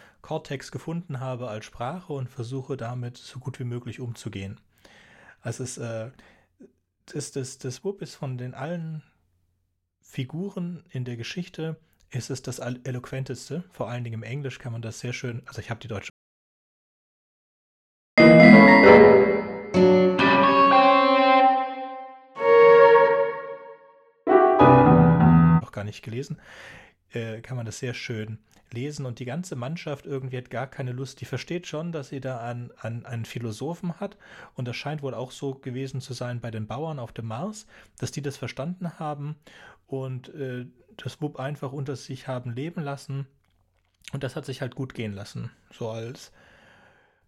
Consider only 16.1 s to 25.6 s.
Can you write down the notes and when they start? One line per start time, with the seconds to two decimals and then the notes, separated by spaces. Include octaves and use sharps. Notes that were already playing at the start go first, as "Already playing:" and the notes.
18.18 E3 A#3 D#5 C7
18.40 G#3 B3 B6 C7
18.53 A3 C#4 B5
18.68 A#5 A#6
18.83 A#1 G4 G#4 B4 D5 D#5
19.74 F#3 D4
20.19 C2 G3 C#4
20.44 C#5
20.72 C5 G5
22.40 A#4 C#5
24.27 E4 F#4 G4
24.59 C2 D4 B4 G#5 B5 D#6
24.85 E2
25.20 E2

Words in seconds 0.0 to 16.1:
Kortex gefunden habe als Sprache und versuche damit so gut wie möglich umzugehen. Also es äh, das, das, das Wupp ist von den allen Figuren in der Geschichte ist es das eloquenteste. Vor allen Dingen im Englisch kann man das sehr schön, also ich habe die Deutsch